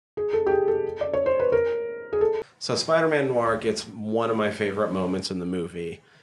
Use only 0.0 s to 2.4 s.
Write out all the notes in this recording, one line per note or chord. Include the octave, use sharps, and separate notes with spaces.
G#4
A4
G4
G#4
A4
D5
C#5
C5
B4
A#4
G#4
A4